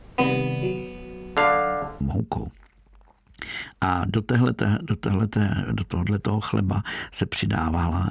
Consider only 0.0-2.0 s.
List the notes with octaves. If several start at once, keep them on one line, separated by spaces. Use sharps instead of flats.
C3 D#3 G3 B3
F#3
D3 F5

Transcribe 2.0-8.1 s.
moukou. A do, téhleté, do, téhleté, do tohoto chleba se přidávala